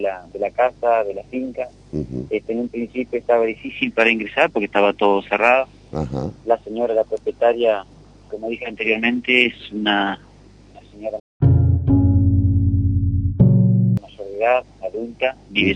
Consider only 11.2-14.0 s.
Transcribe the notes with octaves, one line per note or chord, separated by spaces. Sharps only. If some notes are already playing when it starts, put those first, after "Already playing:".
F2 A#2 C#3
E1 F#2 A2 C#4
A#2 C#3 F#3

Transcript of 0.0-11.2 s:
la, de la casa, de la finca. este, en un principio estaba difícil para ingresar porque estaba todo cerrado. La señora, la propietaria, como dije anteriormente, es una, señora